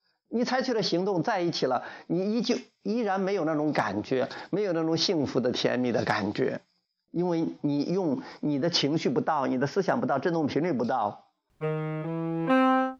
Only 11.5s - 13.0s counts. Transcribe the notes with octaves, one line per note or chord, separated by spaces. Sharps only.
D#3
E3
C4